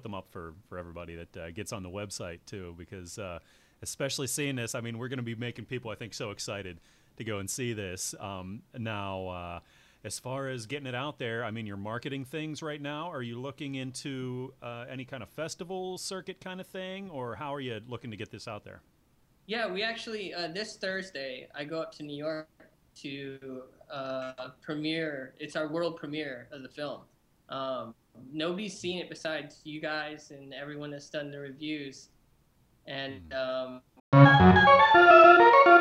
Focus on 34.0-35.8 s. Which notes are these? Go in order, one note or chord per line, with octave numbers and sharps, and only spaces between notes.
C#3
G#5
F#2
G#5
C#5
A5
F4
E5
F4
A#4
C#5
F4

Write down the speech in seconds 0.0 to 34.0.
them up for, for everybody that uh, gets on the website too, because uh, especially seeing this, I mean, we're going to be making people, I think, so excited to go and see this. Um, now, uh, as far as getting it out there, I mean, you're marketing things right now. Are you looking into uh, any kind of festival circuit kind of thing, or how are you looking to get this out there? Yeah, we actually uh, this Thursday I go up to New York to uh, premiere. It's our world premiere of the film. Um, nobody's seen it besides you guys and everyone that's done the reviews, and um,